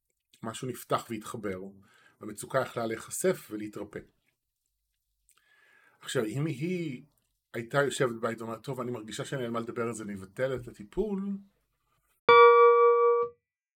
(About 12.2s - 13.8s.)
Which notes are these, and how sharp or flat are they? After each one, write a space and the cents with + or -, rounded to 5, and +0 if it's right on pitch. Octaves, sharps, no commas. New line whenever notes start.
A#4 +30 D6 -30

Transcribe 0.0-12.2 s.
משהו נפתח והתחבר, והמצוקה יכלה להיחשף ולהתרפא. עכשיו, אם היא הייתה יושבת בבית ואומרת, טוב, אני מרגישה שאני אין מה לדבר על זה, אני אבטל את הטיפול,